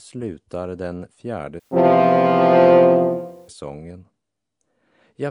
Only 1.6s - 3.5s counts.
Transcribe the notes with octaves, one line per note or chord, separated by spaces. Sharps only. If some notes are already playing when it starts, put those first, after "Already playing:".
E2 C3 F3